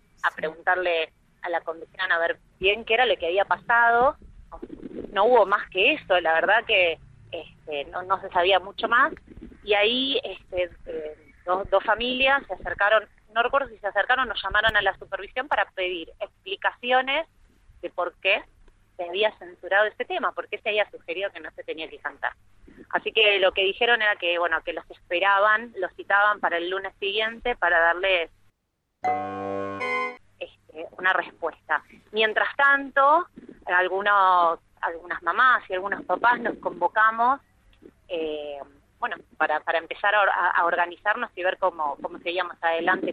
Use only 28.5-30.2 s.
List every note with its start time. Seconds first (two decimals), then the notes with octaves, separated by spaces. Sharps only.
29.04 G2 A#4 F#5
29.80 B3 G#4 C6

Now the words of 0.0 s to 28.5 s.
a preguntarle a la comisión a ver bien qué era lo que había pasado. No hubo más que eso, la verdad que este, no, no se sabía mucho más. Y ahí este, eh, dos, dos familias se acercaron, no recuerdo si se acercaron o llamaron a la supervisión para pedir explicaciones de por qué se había censurado este tema, por qué se había sugerido que no se tenía que cantar. Así que lo que dijeron era que, bueno, que los esperaban, los citaban para el lunes siguiente para darles